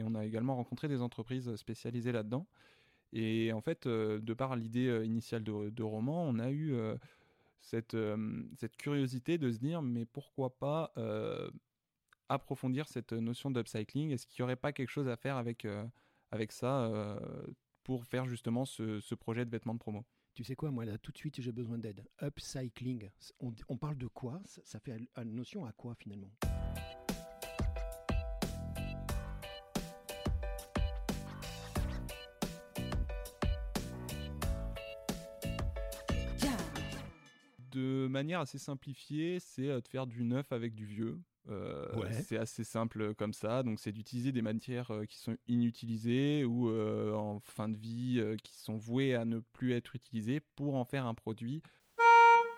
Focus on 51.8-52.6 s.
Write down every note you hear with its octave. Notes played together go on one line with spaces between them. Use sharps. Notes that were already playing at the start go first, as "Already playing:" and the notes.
A#4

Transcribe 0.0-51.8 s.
on a également rencontré des entreprises spécialisées là-dedans. Et en fait, euh, de par l'idée euh, initiale de, roman, on a eu euh, cette, cette curiosité de se dire, mais pourquoi pas approfondir cette notion d'upcycling? Est-ce qu'il n'y aurait pas quelque chose à faire avec, avec ça pour faire justement ce, projet de vêtements de promo? Tu sais quoi, moi là tout de suite j'ai besoin d'aide. Upcycling, on, on, parle de quoi? Ça, fait une notion à quoi finalement? De manière assez simplifiée, c'est euh, de faire du neuf avec du vieux. Euh, c'est assez simple comme ça. Donc, c'est d'utiliser des matières euh, qui sont inutilisées ou en fin de vie, qui sont vouées à ne plus être utilisées pour en faire un produit